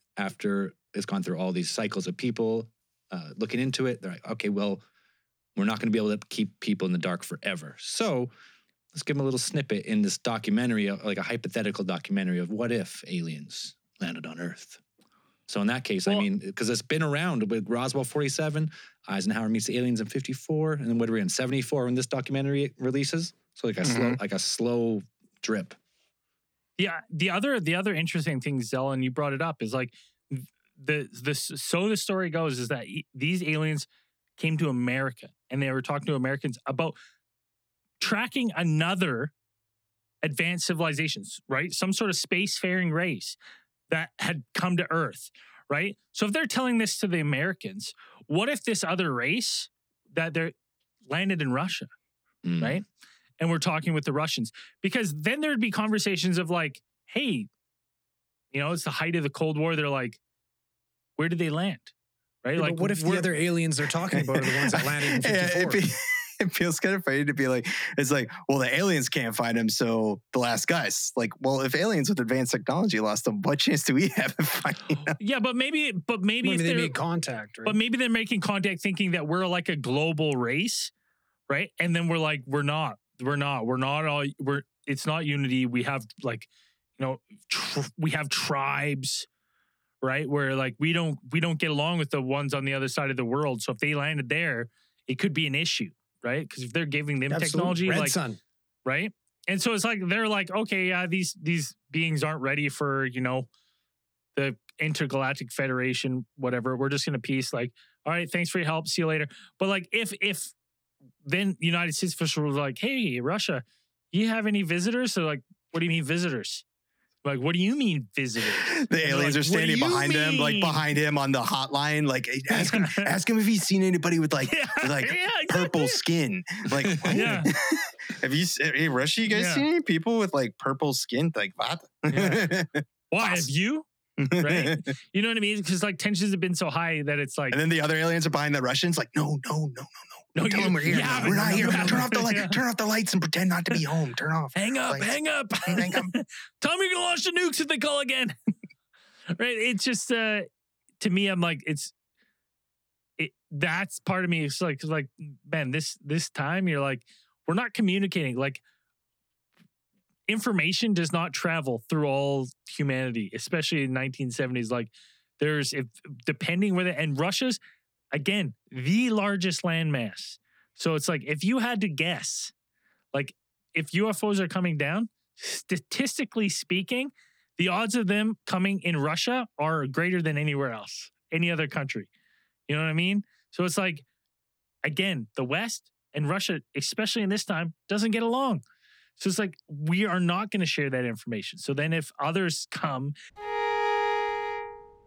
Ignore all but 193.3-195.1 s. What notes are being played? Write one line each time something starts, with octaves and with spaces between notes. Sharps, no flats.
G#4 A#4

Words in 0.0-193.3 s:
after it's gone through all these cycles of people uh, looking into it, they're like, okay, well, we're not going to be able to keep people in the dark forever. So let's give them a little snippet in this documentary, uh, like a hypothetical documentary of what if aliens landed on Earth. So in that case, I mean, because it's been around with Roswell 47, Eisenhower meets the aliens in 54, and then what are we in 74 when this documentary releases? So like a slow, like a slow drip. Yeah, the other the other interesting thing, Zell, and you brought it up, is like the the so the story goes is that e- these aliens came to America and they were talking to Americans about tracking another advanced civilizations, right? Some sort of spacefaring race that had come to Earth, right? So if they're telling this to the Americans, what if this other race that they're landed in Russia? Mm. right? And we're talking with the Russians because then there'd be conversations of like, hey, you know, it's the height of the Cold War. They're like, where did they land? Right? Yeah, like, what if the other aliens they're talking about are the ones that landed in Yeah, 54? it, be- it feels kind of funny to be like, it's like, well, the aliens can't find him, so the last guys. Like, well, if aliens with advanced technology lost them, what chance do we have of finding them? Yeah, but maybe, but maybe, Maybe if they they're, made contact, right? but maybe they're making contact thinking that we're like a global race, right? And then we're like, we're not, we're not, we're not all, we're, it's not unity. We have like, you know, tr- we have tribes, right? Where like we don't, we don't get along with the ones on the other side of the world. So if they landed there, it could be an issue, right? Because if they're giving them Absolutely. technology, like, Sun. right? And so it's like they're like, okay, yeah, these these beings aren't ready for you know the intergalactic federation, whatever. We're just gonna peace. Like, all right, thanks for your help. See you later. But like, if if then United States officials were like, hey, Russia, you have any visitors? So like, what do you mean visitors? Like, what do you mean visitors? The aliens like, are standing "What do you behind him, like behind him on the hotline. Like, ask him, ask him if he's seen anybody with like, Yeah, like yeah, purple exactly. skin. Like. Yeah. have you, hey, Russia, you guys Yeah. seen any people with like purple skin? Like, what? Why have you? Right? You know what I mean? Because like tensions have been so high that it's like And then the other aliens are behind the Russians. Like, no, no, no, no, no. No, Tell you- them we're here. haven't. we're not No, here. you Turn off the light. Yeah. Turn off the lights and pretend not to be home. Turn off. hang up, lights. hang up. Hang up. Tell me you can launch the nukes if they call again. right? It's just uh to me, I'm like, it's it that's part of me. It's like, like, man, this this time you're like, we're not communicating. Like information does not travel through all humanity, especially in 1970s. Like there's if depending where the and Russia's again the largest landmass. So it's like if you had to guess, like if UFOs are coming down, statistically speaking, the odds of them coming in Russia are greater than anywhere else, any other country. You know what I mean? So it's like, again, the West and Russia, especially in this time, doesn't get along. So it's like we are not going to share that information. So then, if others come